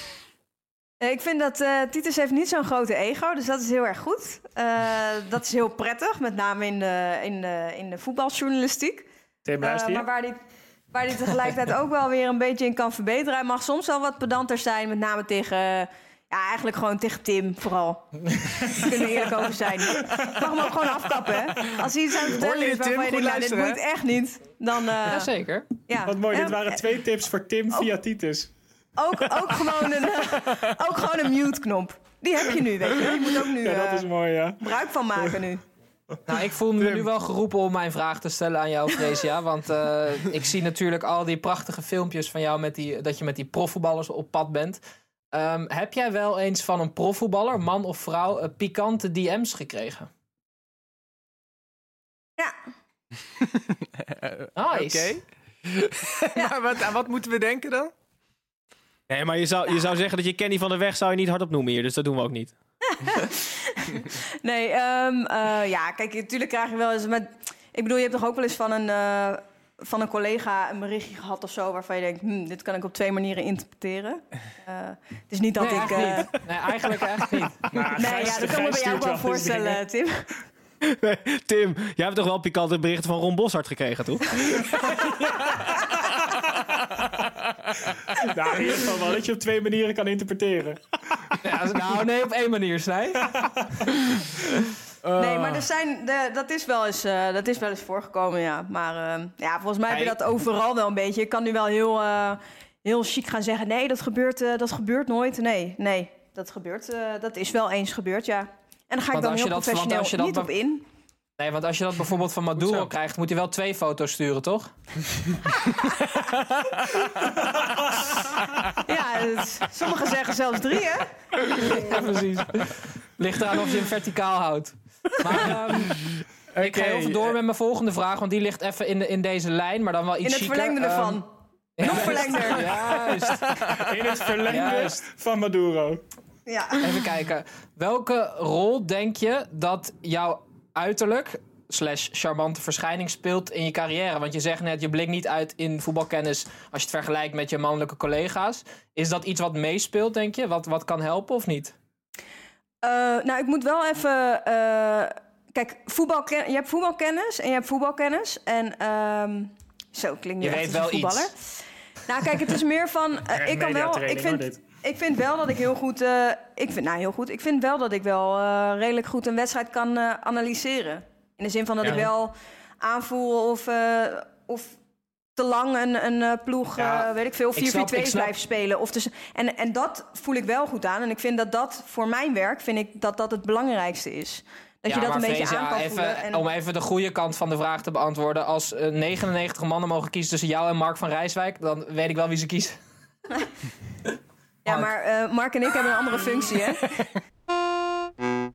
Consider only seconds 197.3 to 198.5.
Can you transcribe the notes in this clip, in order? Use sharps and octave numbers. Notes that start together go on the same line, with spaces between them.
F4
B2